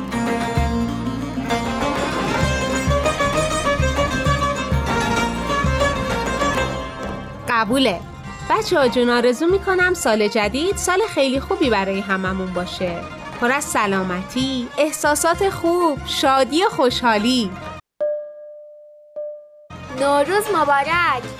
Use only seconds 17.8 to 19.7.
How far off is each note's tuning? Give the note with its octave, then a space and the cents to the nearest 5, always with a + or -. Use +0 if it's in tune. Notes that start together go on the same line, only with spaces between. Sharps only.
D5 +25
D5 +25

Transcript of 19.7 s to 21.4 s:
نوروز مبارک.